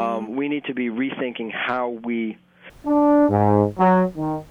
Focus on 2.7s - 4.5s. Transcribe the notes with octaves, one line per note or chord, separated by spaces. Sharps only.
D4
G#2
F#3
D#3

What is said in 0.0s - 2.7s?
Um, we need to be rethinking how we